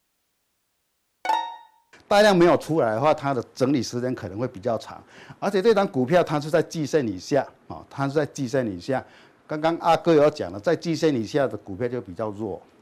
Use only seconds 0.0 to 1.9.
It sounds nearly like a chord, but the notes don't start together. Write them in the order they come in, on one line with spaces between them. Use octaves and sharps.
F#5 A5 A#5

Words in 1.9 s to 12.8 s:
大量没有出来的话，它的整理时间可能会比较长。而且这档股票它是在季线以下啊，它是在季线以下。刚刚阿哥有讲了，在季线以下的股票就比较弱